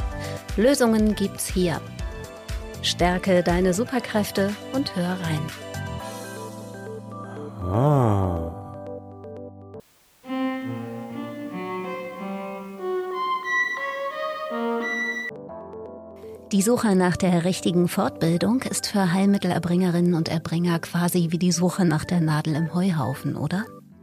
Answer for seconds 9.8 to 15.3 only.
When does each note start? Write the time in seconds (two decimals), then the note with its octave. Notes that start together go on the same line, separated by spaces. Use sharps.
10.25 C4
10.65 A#2
11.13 D4
11.49 F#3
11.87 C5
12.16 G3
12.79 F#4
13.14 C6
13.46 B6
13.80 C#5
14.13 D#5
14.51 A#3
14.83 B6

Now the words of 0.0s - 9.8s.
Lösungen gibt's hier. Stärke deine Superkräfte und hör rein. Ah.